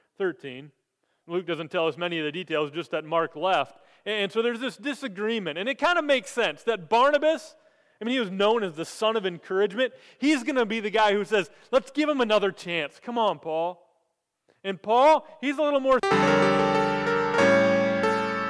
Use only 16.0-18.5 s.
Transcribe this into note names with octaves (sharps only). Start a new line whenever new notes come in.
G4
F2 D3 G3 A4
C#5
A#4
G4
A4
A4
A#4
A#4
A2 G3 C#4 C#5
A4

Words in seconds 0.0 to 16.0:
13. Luke doesn't tell us many of the details, just that Mark left. And so there's this disagreement. And it kind of makes sense that Barnabas, I mean, he was known as the son of encouragement. He's going to be the guy who says, let's give him another chance. Come on, Paul. And Paul, he's a little more